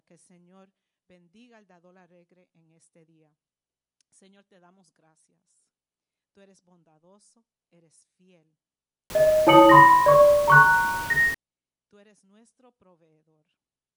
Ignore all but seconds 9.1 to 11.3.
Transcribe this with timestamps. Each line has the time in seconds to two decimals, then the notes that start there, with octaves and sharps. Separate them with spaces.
9.15 D#5
9.47 E4 C#5 A5 D#6 C#7 F#7
9.69 B5 C6 A#6
10.06 D5 C#6
10.48 A#5 C#6 F#6
11.10 A#6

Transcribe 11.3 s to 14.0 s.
Tú eres nuestro proveedor.